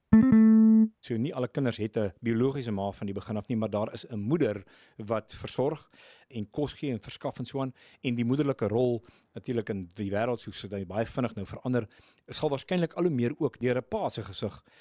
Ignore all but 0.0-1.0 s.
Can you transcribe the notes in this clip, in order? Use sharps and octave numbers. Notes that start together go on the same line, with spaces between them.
A3
C4
A3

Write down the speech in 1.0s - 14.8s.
So nie alle kinders het 'n biologiese ma van die begin af nie, maar daar is 'n moeder wat versorg en kos gee en verskaf en so aan en die moederlike rol natuurlik in die wêreld soos dit baie vinnig nou verander, sal waarskynlik al hoe meer ook deur 'n pa se gesig